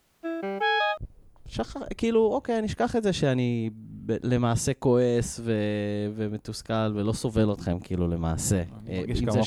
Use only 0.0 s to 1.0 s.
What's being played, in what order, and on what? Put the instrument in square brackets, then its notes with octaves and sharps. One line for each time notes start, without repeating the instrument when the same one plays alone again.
[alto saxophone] E4
G3
[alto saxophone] A4 [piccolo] G#5
[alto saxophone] D#5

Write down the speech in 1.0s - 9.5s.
שחר, כאילו, אוקיי, אני אשכח את זה שאני ב- למעשה כועס ו- ומתוסכל ולא סובל אתכם, כאילו, למעשה, אה, עם זה כמוך.